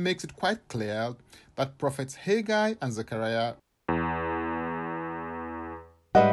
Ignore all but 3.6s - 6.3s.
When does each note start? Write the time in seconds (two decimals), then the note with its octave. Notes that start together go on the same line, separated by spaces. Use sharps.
3.89 E2
6.15 G#2 C#3 G3 B4 D#5 E5 F#5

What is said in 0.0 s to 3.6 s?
makes it quite clear that prophets Haggai and Zechariah